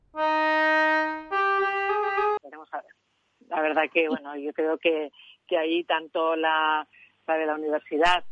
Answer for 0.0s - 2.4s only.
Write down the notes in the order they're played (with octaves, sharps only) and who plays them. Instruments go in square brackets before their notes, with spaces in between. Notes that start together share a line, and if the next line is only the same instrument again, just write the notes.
[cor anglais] D#4
G4
G4
G#4
G4
G#4